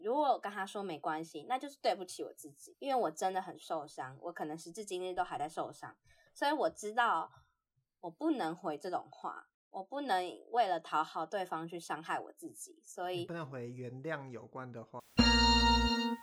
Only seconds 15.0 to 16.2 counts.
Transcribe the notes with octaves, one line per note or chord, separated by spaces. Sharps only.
A#1 A#3 B3 A#5 F6